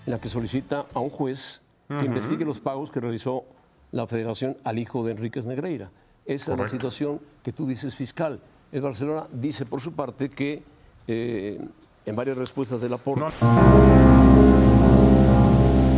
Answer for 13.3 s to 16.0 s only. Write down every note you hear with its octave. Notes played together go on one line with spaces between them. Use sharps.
A#2
C2
G#3
C4
A#2
C2
G#3
C4
A#2
C2
G#3
C4
A#2
C2
G#3
C4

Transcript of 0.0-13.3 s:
en la que solicita a un juez que investigue los pagos que realizó la Federación al hijo de Enríquez Negreira. Esa es la situación que tú dices fiscal. El Barcelona dice por su parte que eh, en varias respuestas de la porta.